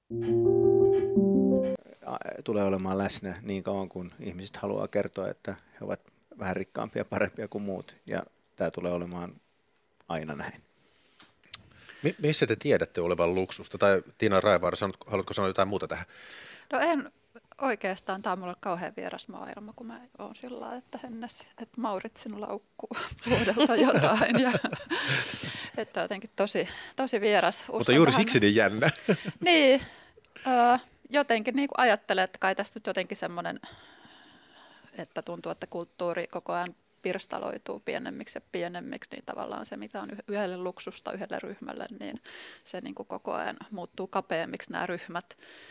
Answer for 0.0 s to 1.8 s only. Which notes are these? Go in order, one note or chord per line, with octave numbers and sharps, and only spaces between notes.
A#2
A#2
G4
G4
G4
G4
G3
C4
C5